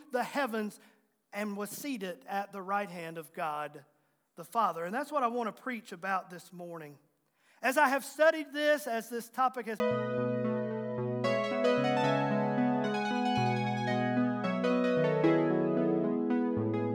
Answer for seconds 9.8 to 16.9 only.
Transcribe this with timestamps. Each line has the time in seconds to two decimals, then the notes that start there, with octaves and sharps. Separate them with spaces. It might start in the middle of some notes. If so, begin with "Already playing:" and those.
Already playing: A3 B4 D#5
9.91 B2
10.18 B2
10.44 A3
10.70 A3
10.98 B2
11.24 G#3 C#5 E5
11.44 C#5 E5
11.51 B3
11.64 B4 D#5
11.77 C#3
11.84 D#5 F#5
11.97 A5
12.04 C#3 E5 G#5
12.31 G#3
12.58 B3
12.84 G#3 F#5
12.94 G#5
13.05 F#5
13.11 B3 G#5
13.25 F#5
13.35 B2 G#5
13.46 F#5
13.56 G#5
13.64 B2 F#5
13.77 G#5
13.87 G#3 D#5 F#5
14.17 B3
14.44 F#3 C#5 E5
14.64 B4 D#5
14.70 B3
14.84 B4 D#5
14.97 D#3
15.04 A4 C#5
15.24 D#3 E4 G#4
15.50 F#3
15.77 B3
16.04 G#3
16.30 B3
16.57 A2
16.74 G#4